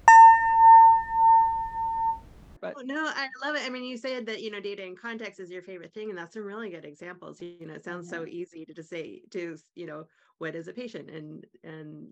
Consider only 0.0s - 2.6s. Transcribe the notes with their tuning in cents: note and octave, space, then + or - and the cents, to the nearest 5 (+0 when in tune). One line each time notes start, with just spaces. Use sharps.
A5 +45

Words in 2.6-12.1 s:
but oh, no, I love it. I mean, you said that you know data in context is your favorite thing, and that's some really good examples. You know, it sounds yeah. so easy to just say to you know what is a patient, and and